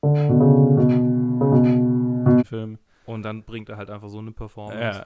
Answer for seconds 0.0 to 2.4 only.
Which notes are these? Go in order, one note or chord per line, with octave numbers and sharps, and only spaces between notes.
D3
B2
C#3
B2
C#3
B2
B2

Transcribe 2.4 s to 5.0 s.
Film. Und dann bringt er halt einfach so eine Performance.